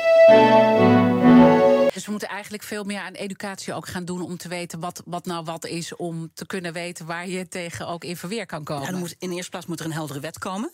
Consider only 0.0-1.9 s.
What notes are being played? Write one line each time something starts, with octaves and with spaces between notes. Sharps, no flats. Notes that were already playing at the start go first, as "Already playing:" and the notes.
Already playing: E5
B2 A3 D4 A4
A2 F#3 B3 F#4 B4
E3 B3 F#4 A4 C#5